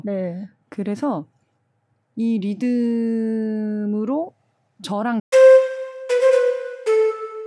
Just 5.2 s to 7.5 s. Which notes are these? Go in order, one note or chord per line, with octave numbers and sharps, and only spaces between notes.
C5
B4
C5
B4
A4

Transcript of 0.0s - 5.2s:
네. 그래서 이 리듬으로 저랑